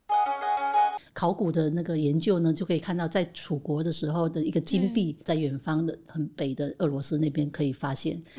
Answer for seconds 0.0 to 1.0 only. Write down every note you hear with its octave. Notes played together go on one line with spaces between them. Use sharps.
G#4 D#5 F#5
C#4
G#4 D#5 F#5
C#4
G#4 D#5 F#5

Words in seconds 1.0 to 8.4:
考古的那个研究呢，就可以看到，在楚国的时候的一个金币，在远方的很北的俄罗斯那边可以发现。